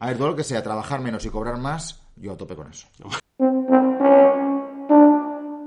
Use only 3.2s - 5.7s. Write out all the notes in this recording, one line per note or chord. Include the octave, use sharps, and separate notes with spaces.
C4
C4
C#4
D4